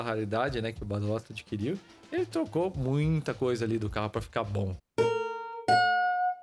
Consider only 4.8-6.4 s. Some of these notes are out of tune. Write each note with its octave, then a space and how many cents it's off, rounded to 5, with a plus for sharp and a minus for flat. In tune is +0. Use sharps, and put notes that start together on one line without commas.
A#4 -20
F#5 -40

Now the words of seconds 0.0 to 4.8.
raridade né, que o Badolato adquiriu, ele trocou muita coisa ali do carro para ficar bom.